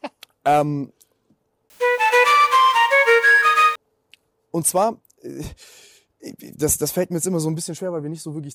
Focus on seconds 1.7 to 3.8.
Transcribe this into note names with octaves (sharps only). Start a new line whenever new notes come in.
B4
A5
B4
D6
C6
A#5
C#5
A#4
G#6
D#6
D#6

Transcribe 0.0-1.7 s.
ähm,